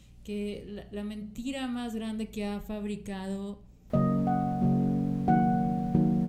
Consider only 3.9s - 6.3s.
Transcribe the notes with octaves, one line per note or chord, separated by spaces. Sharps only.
C#3 F#3 A#3 D#5
F#5
C#3 F#3 A#3
D#3 F#3 A#3 F#5
D#3 F#3 A#3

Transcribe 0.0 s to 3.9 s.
que la, mentira más grande que ha fabricado